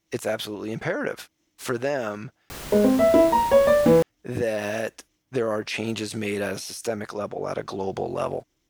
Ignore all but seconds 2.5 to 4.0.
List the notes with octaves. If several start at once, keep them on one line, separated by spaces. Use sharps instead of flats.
G#3
C4
E5
E4
A#5
C#5
D5
E3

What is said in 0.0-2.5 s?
it's absolutely imperative for them